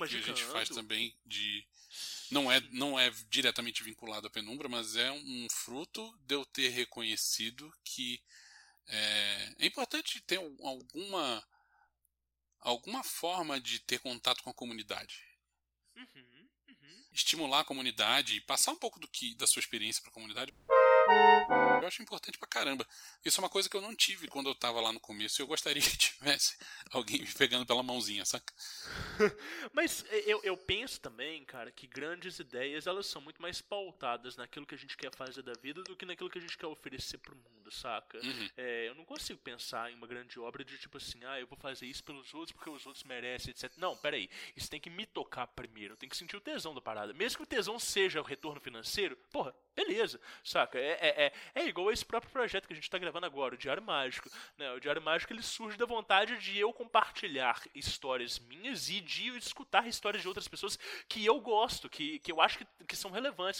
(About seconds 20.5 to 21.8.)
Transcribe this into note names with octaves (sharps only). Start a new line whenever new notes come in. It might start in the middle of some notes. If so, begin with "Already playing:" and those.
A#4 C5 D#5
G#3 A4 F#5 A#5
D#2 C4 D4 B4 F#5